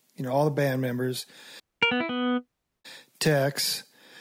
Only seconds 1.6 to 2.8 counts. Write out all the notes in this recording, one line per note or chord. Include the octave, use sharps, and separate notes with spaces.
A#4
B3
E4
B3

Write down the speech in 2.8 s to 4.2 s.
techs,